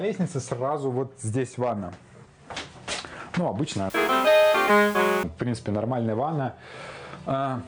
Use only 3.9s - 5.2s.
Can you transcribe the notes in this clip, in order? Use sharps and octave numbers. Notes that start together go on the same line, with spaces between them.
D#3 F#3 A3 A#3 E4 G#4
F#3 G3 A3 C4
G#4 A4 C5 D#5
A3 C4 D4 F4 G4
G#3
F#3 G#3